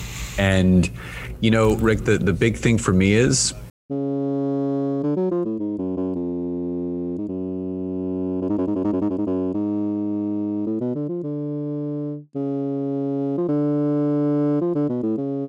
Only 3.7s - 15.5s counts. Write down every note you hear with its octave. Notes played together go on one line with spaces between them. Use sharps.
C#3
D3
F#3
F3
A2
G#2
F#2
F#2
F2
G#2
F#2
F#2
G#2
F#2
G#2
F#2
G#2
F#2
G#2
F#2
G#2
F#2
G#2
A2
B2
D3
F3
D3
C#3
F3
D3
F3
D3
B2
A2
C#3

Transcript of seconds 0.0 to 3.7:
And, you know, Rick, the, the big thing for me is